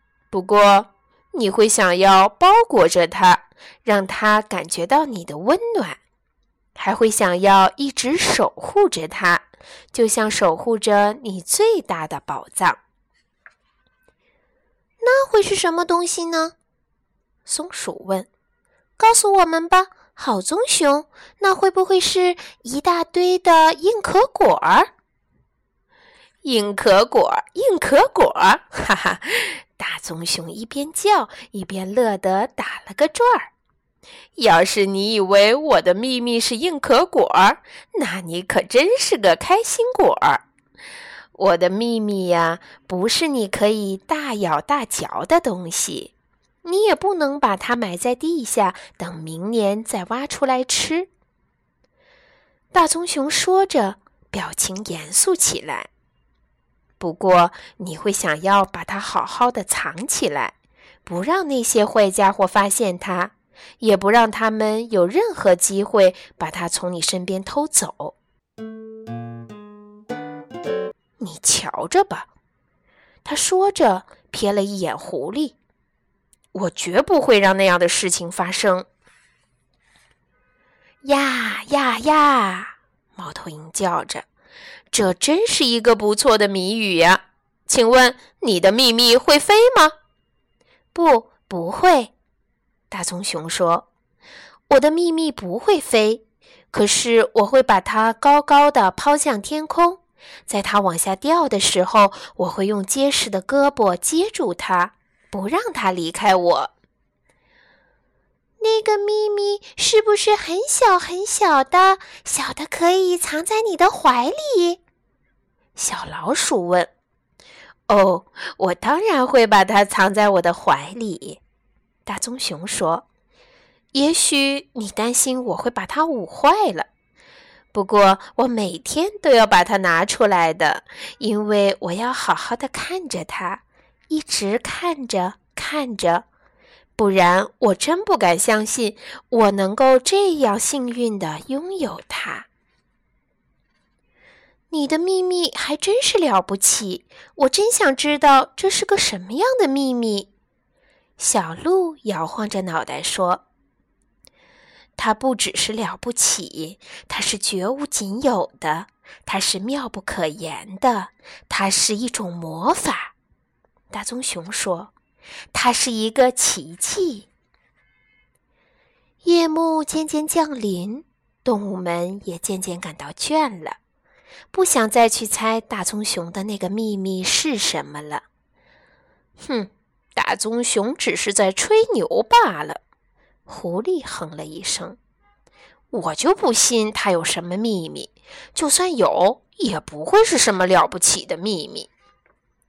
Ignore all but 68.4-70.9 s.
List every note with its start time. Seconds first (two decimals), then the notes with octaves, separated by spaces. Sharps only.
68.58 A3
69.07 A#2
69.49 G#3
70.09 D#3 D4 B4 F#5
70.50 C4 F4
70.64 F#3 C4 A4 C#5 D5